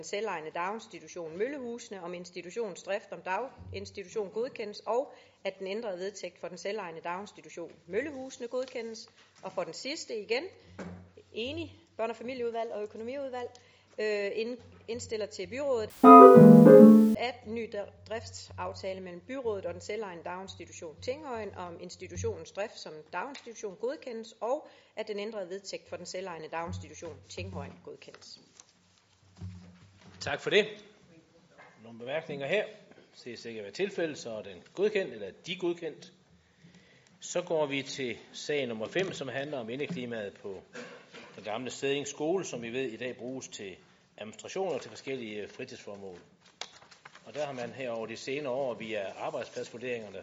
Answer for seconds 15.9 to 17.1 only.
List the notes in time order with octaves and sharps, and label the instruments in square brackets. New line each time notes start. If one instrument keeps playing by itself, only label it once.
[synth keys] C4 A4 F5 B5 D#6
G4 B4
E3 G#3 A#3 B4
D4 G#4 C5
A3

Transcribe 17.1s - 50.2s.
at ny driftsaftale mellem byrådet og den selvejende daginstitution Tinghøjen om institutionens drift som daginstitution godkendes, og at den ændrede vedtægt for den selvejende daginstitution Tinghøjen godkendes. Tak for det. Nogle bemærkninger her. Det er sikkert være tilfælde, så er den godkendt, eller de godkendt. Så går vi til sag nummer 5, som handler om indeklimaet på den gamle Steding skole, som vi ved i dag bruges til administrationer til forskellige øh, fritidsformål. Og der har man her over de senere år via arbejdspladsvurderingerne